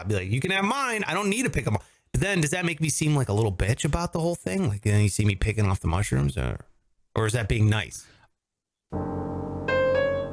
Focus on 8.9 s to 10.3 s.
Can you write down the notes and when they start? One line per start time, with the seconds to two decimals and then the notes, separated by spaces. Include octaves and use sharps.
8.92 F#1 F2 D3 F#3
9.68 C5
9.95 C#5